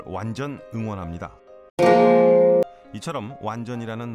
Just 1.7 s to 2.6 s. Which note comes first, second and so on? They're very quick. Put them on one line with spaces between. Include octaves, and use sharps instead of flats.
F3 A#3 G#3